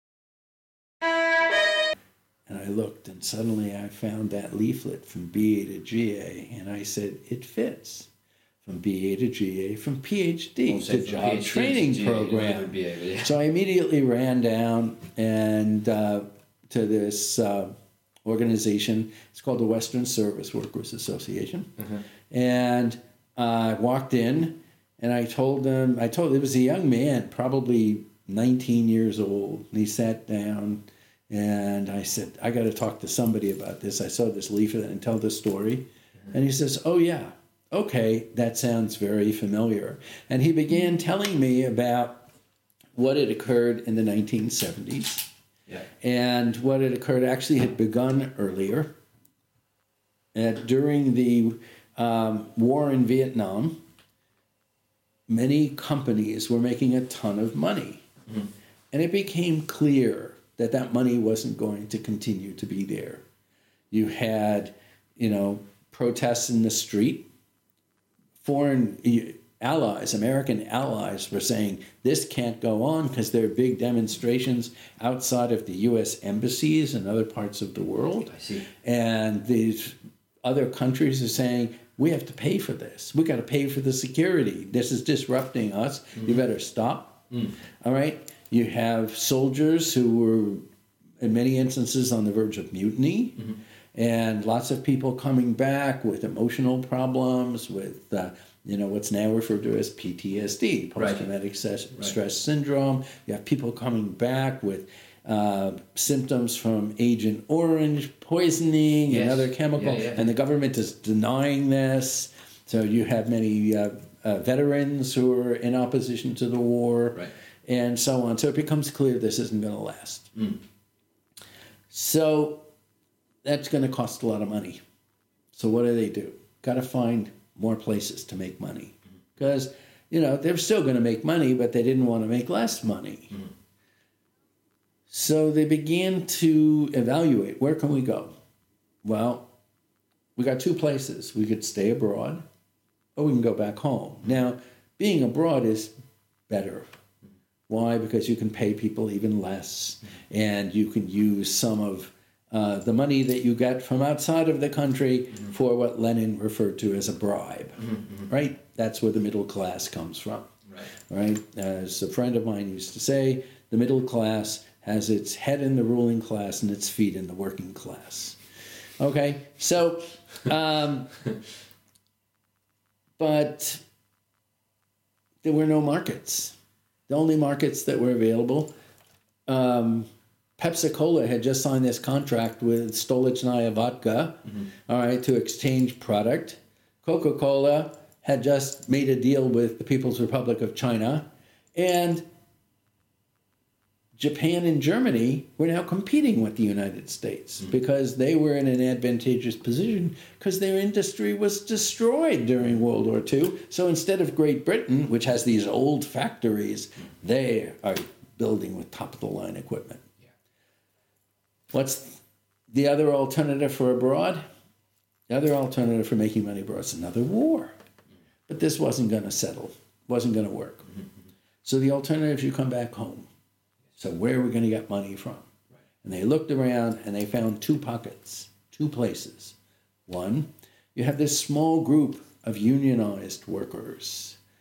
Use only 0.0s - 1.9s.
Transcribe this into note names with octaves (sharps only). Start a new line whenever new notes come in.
E4
D#5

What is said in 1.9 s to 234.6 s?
And I looked, and suddenly I found that leaflet from BA to GA, and I said, it fits. From BA to GA, from PhD Well, to from job PhD training would program. yeah. So I immediately ran down and uh, to this uh, organization. It's called the Western Service Workers Association, and I walked in and I told them. I told it was a young man, probably 19 years old. And he sat down, and I said, "I got to talk to somebody about this." I saw this leaflet and tell the story, and he says, "Oh yeah." Okay, that sounds very familiar. And he began telling me about what had occurred in the 1970s Yeah. and what had occurred actually had begun earlier. Uh, during the um, war in Vietnam, many companies were making a ton of money. Mm-hmm. And it became clear that that money wasn't going to continue to be there. You had, you know, protests in the street. Foreign allies, American allies, were saying this can't go on because there are big demonstrations outside of the U.S. embassies in other parts of the world. I see. And these other countries are saying, we have to pay for this. We got to pay for the security. This is disrupting us. You mm-hmm. better stop. Mm. All right. You have soldiers who were, in many instances, on the verge of mutiny, mm-hmm. and lots of people coming back with emotional problems, with uh, you know what's now referred to as PTSD, post-traumatic stress, stress syndrome. You have people coming back with uh, symptoms from Agent Orange poisoning Yes. and other chemical, Yeah, yeah. and the government is denying this. So you have many uh, uh, veterans who are in opposition to the war, Right. and so on. So it becomes clear this isn't going to last. Mm. So that's going to cost a lot of money. So what do they do? Got to find more places to make money because you know they're still going to make money, but they didn't want to make less money. So they began to evaluate where can we go. Well, we got two places. We could stay abroad, or we can go back home. Now, being abroad is better. Why? Because you can pay people even less, and you can use some of uh, the money that you get from outside of the country mm-hmm. for what Lenin referred to as a bribe. Mm-hmm, mm-hmm. Right? That's where the middle class comes from. Right. Right? As a friend of mine used to say, the middle class has its head in the ruling class and its feet in the working class. Okay, so, um, but there were no markets. The only markets that were available, um, Pepsi Cola had just signed this contract with Stolichnaya Vodka, all right, to exchange product. Coca Cola had just made a deal with the People's Republic of China, and Japan and Germany were now competing with the United States mm-hmm. because they were in an advantageous position because their industry was destroyed during World War II. So instead of Great Britain, which has these old factories, they are building with top of the line equipment. Yeah. What's the other alternative for abroad? The other alternative for making money abroad is another war. But this wasn't going to settle, wasn't going to work. Mm-hmm. So the alternative is you come back home. So where are we going to get money from? And they looked around and they found two pockets, two places. One, you have this small group of unionized workers